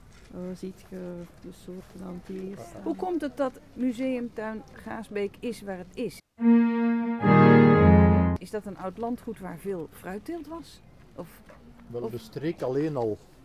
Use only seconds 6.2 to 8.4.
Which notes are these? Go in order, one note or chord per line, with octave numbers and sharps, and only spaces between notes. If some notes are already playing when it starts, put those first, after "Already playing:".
A#3
A#2 D#3 G3 G#4
F2 G#3